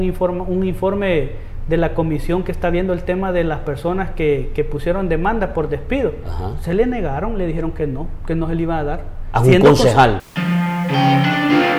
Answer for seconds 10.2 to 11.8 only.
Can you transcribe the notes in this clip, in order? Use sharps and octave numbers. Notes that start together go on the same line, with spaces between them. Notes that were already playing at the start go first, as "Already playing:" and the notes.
F3
C#3 G5
D4
D3 F4